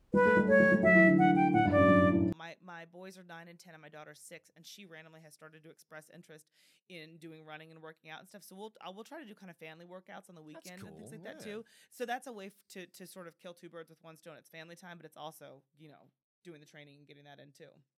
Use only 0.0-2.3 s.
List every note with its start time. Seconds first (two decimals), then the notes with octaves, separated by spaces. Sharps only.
0.14 G3 B4
0.25 A3
0.37 G3
0.48 A3 C#5
0.60 G3
0.72 G3
0.83 F#3 E5
0.95 E3
1.07 D3
1.18 D3 F#5
1.36 G5
1.53 A2 F#5
1.65 G2
1.72 F#2 D5
1.88 G2
2.00 A2
2.12 A2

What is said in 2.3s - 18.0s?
My my boys are nine and ten, and my daughter's six, and she randomly has started to express interest in doing running and working out and stuff. So we'll I will try to do kind of family workouts on the weekend and things cool, like that yeah. too. So that's a way f- to to sort of kill two birds with one stone. It's family time, but it's also you know doing the training and getting that in too.